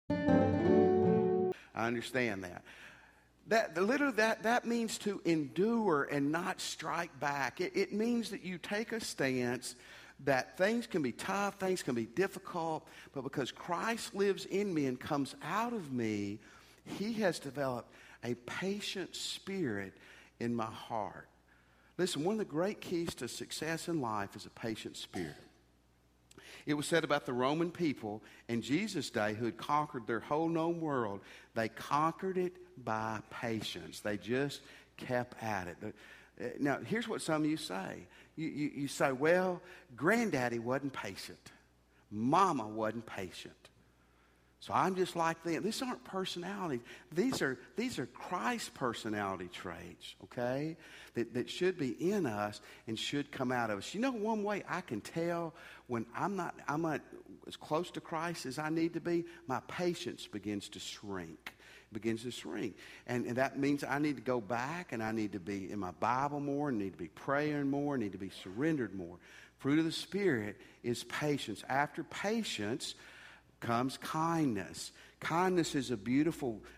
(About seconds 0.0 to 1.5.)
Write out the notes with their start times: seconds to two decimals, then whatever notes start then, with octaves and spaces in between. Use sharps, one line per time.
0.10 D4
0.28 G2 F#3 A3 C4
0.41 C4
0.53 D4
0.60 E4
0.65 G2 F#3 A3 F#4
1.02 B2 F#3 A3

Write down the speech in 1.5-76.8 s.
I understand that. That literally that, that means to endure and not strike back. It, it means that you take a stance that things can be tough, things can be difficult, but because Christ lives in me and comes out of me, He has developed a patient spirit in my heart. Listen, one of the great keys to success in life is a patient spirit. It was said about the Roman people in Jesus' day who had conquered their whole known world, they conquered it by patience. They just kept at it. Now, here's what some of you say you, you, you say, well, granddaddy wasn't patient, mama wasn't patient. So I'm just like them. These aren't personalities. These are, these are Christ personality traits, okay, that, that should be in us and should come out of us. You know, one way I can tell when I'm not, I'm not as close to Christ as I need to be, my patience begins to shrink begins to shrink. And, and that means I need to go back and I need to be in my Bible more, and need to be praying more, and need to be surrendered more. Fruit of the Spirit is patience. After patience comes kindness. Kindness is a beautiful